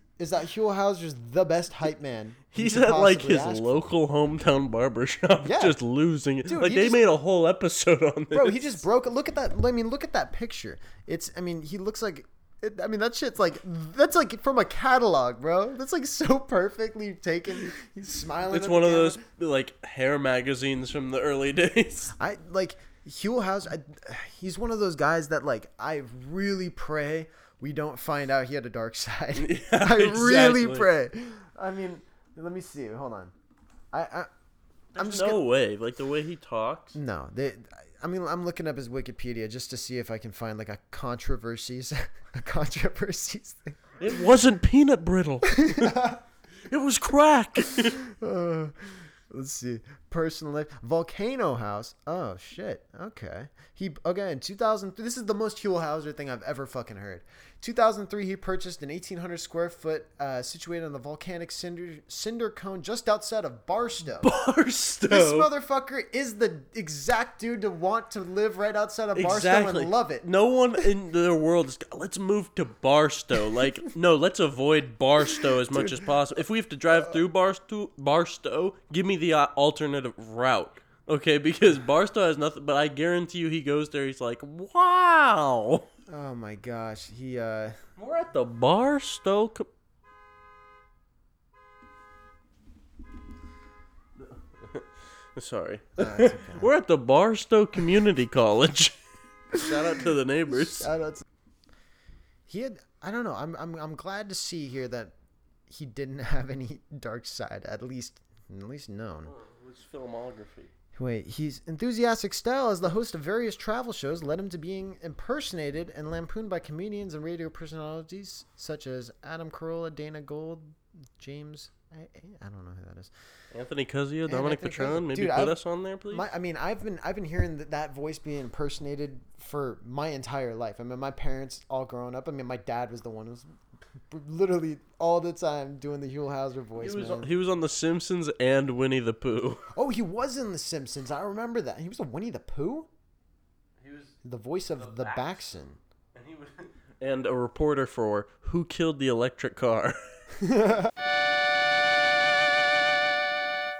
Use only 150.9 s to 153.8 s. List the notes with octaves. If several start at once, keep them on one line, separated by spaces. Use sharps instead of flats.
D5 F#5